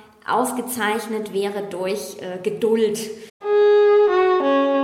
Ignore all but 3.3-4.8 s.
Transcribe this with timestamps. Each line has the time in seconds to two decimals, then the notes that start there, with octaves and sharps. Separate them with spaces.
3.44 G#4
4.10 F#4
4.43 C#4